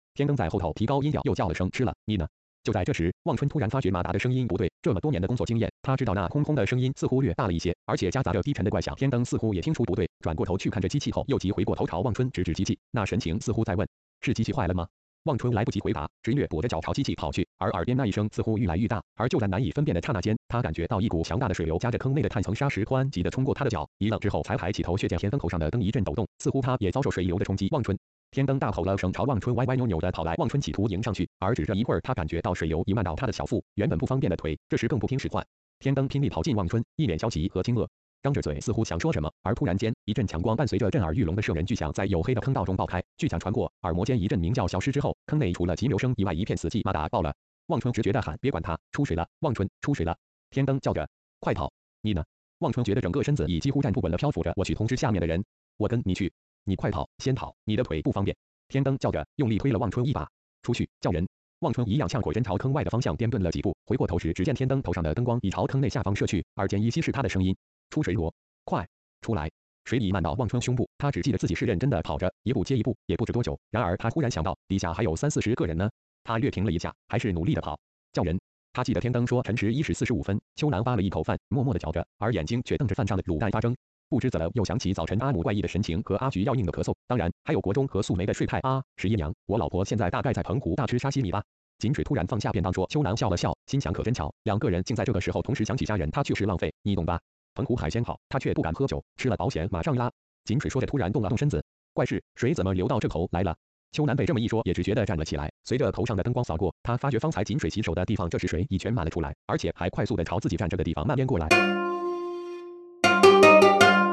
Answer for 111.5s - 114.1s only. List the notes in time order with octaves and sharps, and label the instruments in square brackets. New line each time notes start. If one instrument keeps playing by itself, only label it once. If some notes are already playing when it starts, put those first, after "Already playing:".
[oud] F4
F4
G4
D#4
G4
F4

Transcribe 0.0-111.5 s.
天灯在后头提高音调，又叫了声：“吃了，你呢？”就在这时，望春突然发觉马达的声音不对。这么多年的工作经验，他知道那空空的声音似乎略大了一些，而且夹杂着低沉的怪响。天灯似乎也听出不对，转过头去看着机器后，又急回过头朝望春指指机器，那神情似乎在问：“是机器坏了吗？”望春来不及回答，直跃跛着脚朝机器跑去，而耳边那一声似乎愈来愈大。而就在难以分辨的刹那间，他感觉到一股强大的水流夹着坑内的碳层砂石，湍急地冲过他的脚。一愣之后，才抬起头，却见天灯头上的灯一阵抖动，似乎他也遭受水流的冲击。望春。天灯大吼了声，朝望春歪歪扭扭的跑来。望春企图迎上去，而只这一会儿，他感觉到水流已漫到他的小腹，原本不方便的腿，这时更不听使唤。天灯拼力跑近望春，一脸焦急和惊愕，张着嘴似乎想说什么，而突然间，一阵强光伴随着震耳欲聋的射人巨响，在黝黑的坑道中爆开。巨响传过，耳膜间一阵鸣叫消失之后，坑内除了急流声以外，一片死寂。马达爆了！望春直觉的喊：“别管他，出水了！”望春出水了！天灯叫着：“快跑！你呢？”望春觉得整个身子已几乎站不稳了，漂浮着。我去通知下面的人，我跟你去。你快跑，先跑，你的腿不方便。天灯叫着，用力推了望春一把，出去叫人。望春一样像火针朝坑外的方向颠顿了几步，回过头时，只见天灯头上的灯光已朝坑内下方射去。耳间依稀是他的声音：“出水罗，快出来！”水已漫到望春胸部，他只记得自己是认真的跑着，一步接一步，也不知多久。然而他忽然想到，底下还有三四十个人呢。他略停了一下，还是努力的跑，叫人。他记得天灯说辰时一时四十五分。秋兰扒了一口饭，默默的嚼着，而眼睛却瞪着饭上的卤蛋发怔。不知怎了，又想起早晨阿母怪异的神情和阿菊要硬的咳嗽，当然还有国中和素梅的睡态啊！十一娘，我老婆现在大概在澎湖大吃沙西米吧。井水突然放下便当说，秋楠笑了笑，心想可真巧，两个人竟在这个时候同时想起家人，他确实浪费，你懂吧？澎湖海鲜好，他却不敢喝酒，吃了保险马上拉。井水说着突然动了动身子，怪事，水怎么流到这头来了？秋楠被这么一说，也只觉得站了起来。随着头上的灯光扫过，他发觉方才井水洗手的地方，这时水已全满了出来，而且还快速的朝自己站着的地方蔓延过来。